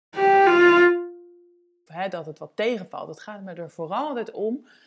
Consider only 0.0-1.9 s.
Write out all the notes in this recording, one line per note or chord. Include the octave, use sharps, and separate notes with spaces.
G4
F4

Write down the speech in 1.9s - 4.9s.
hè, dat het wat tegenvalt. Het gaat me er vooral altijd om.